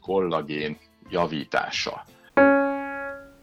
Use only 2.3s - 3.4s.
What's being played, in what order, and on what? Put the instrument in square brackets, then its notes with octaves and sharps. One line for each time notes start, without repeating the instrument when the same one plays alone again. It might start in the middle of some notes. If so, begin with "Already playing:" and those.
[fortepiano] C#4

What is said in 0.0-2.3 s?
kollagén javítása.